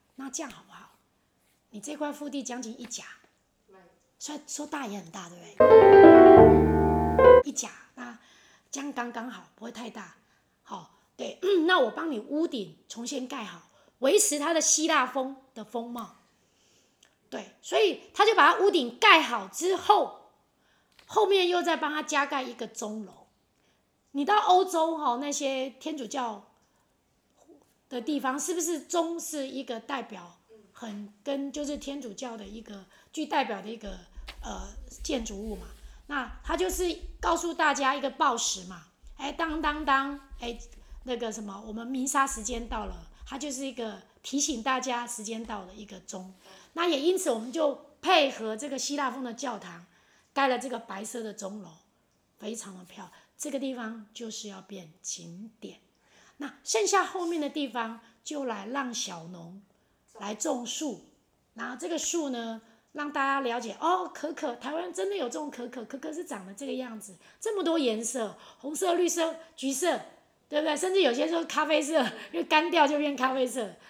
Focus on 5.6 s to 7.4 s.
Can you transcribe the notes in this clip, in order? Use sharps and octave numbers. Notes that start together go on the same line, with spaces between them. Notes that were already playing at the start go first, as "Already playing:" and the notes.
Already playing: G2 A4 B4 C5 D#5
A4
G4
G4
E4
F#4
G4
D#2 D#3 G3 A4
C5
B4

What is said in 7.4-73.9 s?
一甲那这样刚刚好，不会太大，好。对，那我帮你屋顶重新盖好，维持它的希腊风的风貌。对，所以他就把它屋顶盖好之后，后面又再帮他加盖一个钟楼。你到欧洲哈，那些天主教的地方，是不是钟是一个代表，很跟就是天主教的一个具代表的一个呃建筑物嘛？那他就是告诉大家一个报时嘛，哎，当当当，哎。那个什么，我们弥撒时间到了，它就是一个提醒大家时间到了一个钟。那也因此，我们就配合这个希腊风的教堂，盖了这个白色的钟楼，非常的漂亮。这个地方就是要变景点。那剩下后面的地方，就来让小农来种树，然后这个树呢，让大家了解哦，可可，台湾真的有这种可可，可可是长得这个样子，这么多颜色，红色、绿色、橘色。对不对？甚至有些时候咖啡色，因为干掉就变咖啡色。